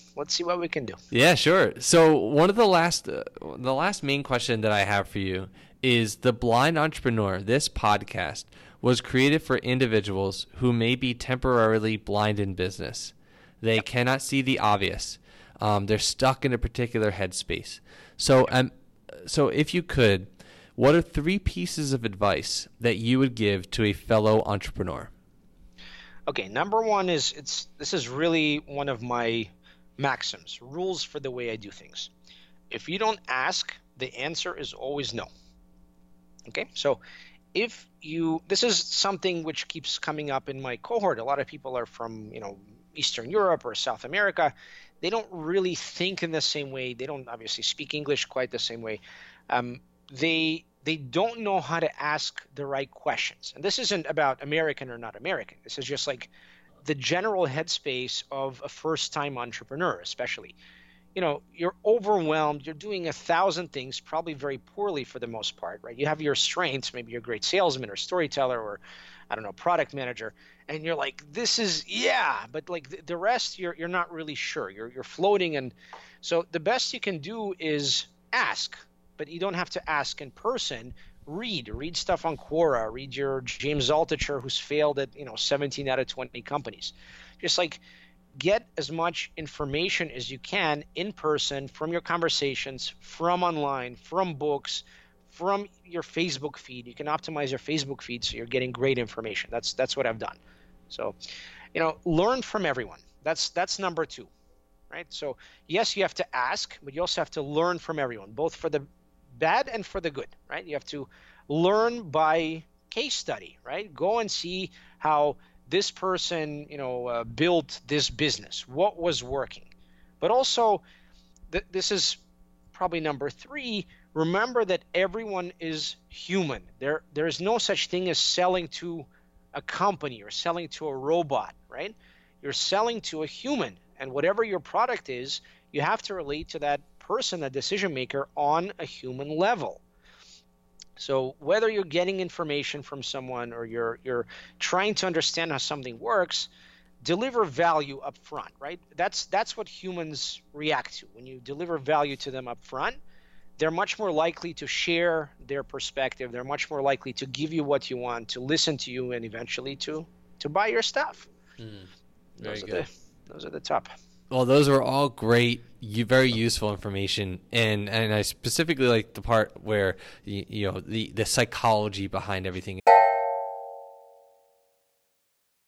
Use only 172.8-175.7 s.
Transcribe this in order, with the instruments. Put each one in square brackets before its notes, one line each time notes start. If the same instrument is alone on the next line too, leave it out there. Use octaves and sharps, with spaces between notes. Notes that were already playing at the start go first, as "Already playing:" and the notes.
[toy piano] A#4 C#5 E5 F5 G5 A5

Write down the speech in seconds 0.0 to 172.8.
let's see what we can do. Yeah, sure. So one of the last, uh, the last main question that I have for you is the blind entrepreneur. This podcast was created for individuals who may be temporarily blind in business. They cannot see the obvious. Um, they're stuck in a particular headspace. So, um, so if you could, what are three pieces of advice that you would give to a fellow entrepreneur? Okay, number one is it's this is really one of my maxims, rules for the way I do things. If you don't ask, the answer is always no. Okay, so if you this is something which keeps coming up in my cohort. A lot of people are from you know Eastern Europe or South America. They don't really think in the same way. They don't obviously speak English quite the same way. Um, they they don't know how to ask the right questions. And this isn't about American or not American. This is just like the general headspace of a first time entrepreneur, especially. You know, you're overwhelmed, you're doing a thousand things, probably very poorly for the most part, right? You have your strengths, maybe you're a great salesman or storyteller or, I don't know, product manager, and you're like, this is, yeah, but like the, the rest, you're, you're not really sure. You're, you're floating. And so the best you can do is ask but you don't have to ask in person. Read, read stuff on Quora, read your James Altucher, who's failed at you know 17 out of 20 companies. Just like get as much information as you can in person from your conversations, from online, from books, from your Facebook feed. You can optimize your Facebook feed so you're getting great information. That's that's what I've done. So, you know, learn from everyone. That's that's number 2. Right? So, yes, you have to ask, but you also have to learn from everyone, both for the bad and for the good, right? You have to learn by case study, right? Go and see how this person, you know, uh, built this business. What was working? But also, th- this is probably number three. Remember that everyone is human. There, there is no such thing as selling to a company or selling to a robot, right? You're selling to a human, and whatever your product is, you have to relate to that person, a decision maker, on a human level. So whether you're getting information from someone or you're you're trying to understand how something works, deliver value up front, right? That's that's what humans react to. When you deliver value to them up front, they're much more likely to share their perspective. They're much more likely to give you what you want, to listen to you, and eventually to to buy your stuff. Mm, those good. are the those are the top. Well, those were all great, very useful information, and and I specifically like the part where you, you know the the psychology behind everything.